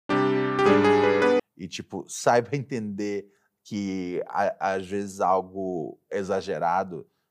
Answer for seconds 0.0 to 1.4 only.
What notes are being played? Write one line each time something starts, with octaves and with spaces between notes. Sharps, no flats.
C3 G3 D4 G4
G4
G#2 G3 D4 G#4
G#4
B4
B3 D4 B4